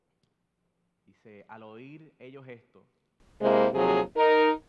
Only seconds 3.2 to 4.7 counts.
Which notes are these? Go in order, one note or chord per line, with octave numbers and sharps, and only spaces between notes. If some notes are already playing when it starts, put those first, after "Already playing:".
C3 G#3 A#3 E4 C5
D#2 C3 F3 F#3 G#4
D#4 A#4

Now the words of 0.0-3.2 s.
Dice, al oír ellos esto,